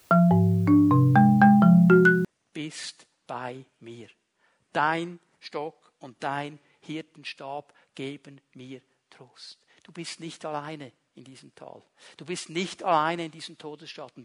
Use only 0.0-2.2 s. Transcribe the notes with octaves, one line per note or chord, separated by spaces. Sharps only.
F3
G#2
D4
C3
G#3
G#3
F3
F#4
F#6